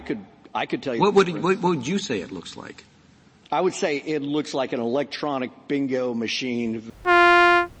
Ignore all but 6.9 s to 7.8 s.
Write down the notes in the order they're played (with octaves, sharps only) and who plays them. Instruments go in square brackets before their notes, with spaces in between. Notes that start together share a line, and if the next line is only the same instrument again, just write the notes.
[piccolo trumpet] F4